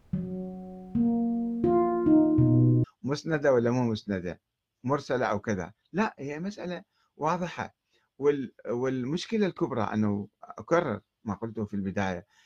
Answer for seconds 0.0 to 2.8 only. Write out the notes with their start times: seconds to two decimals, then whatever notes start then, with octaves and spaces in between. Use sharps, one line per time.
0.13 F#3
0.95 A#3
1.64 F4
2.06 D#4
2.38 B2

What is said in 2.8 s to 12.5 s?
مسندة ولا مو مسندة؟ مرسلة أو كذا؟ لا هي مسألة واضحة. والمشكلة الكبرى أنه أكرر ما قلته في البداية